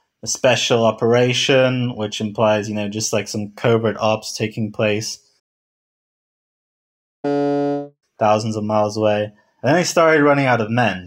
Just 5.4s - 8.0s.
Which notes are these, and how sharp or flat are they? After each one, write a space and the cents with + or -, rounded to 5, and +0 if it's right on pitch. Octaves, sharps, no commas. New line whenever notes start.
D3 -45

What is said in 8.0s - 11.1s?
thousands of miles away. Then they started running out of men.